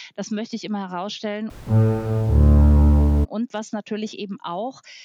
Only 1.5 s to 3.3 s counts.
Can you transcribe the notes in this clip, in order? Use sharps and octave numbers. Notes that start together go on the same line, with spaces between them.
A2
D2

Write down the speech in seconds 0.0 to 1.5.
Das möchte ich immer herausstellen.